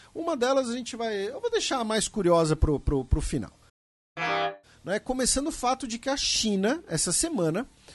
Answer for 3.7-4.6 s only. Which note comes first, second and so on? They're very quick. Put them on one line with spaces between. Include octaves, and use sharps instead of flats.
E3 A#3 G2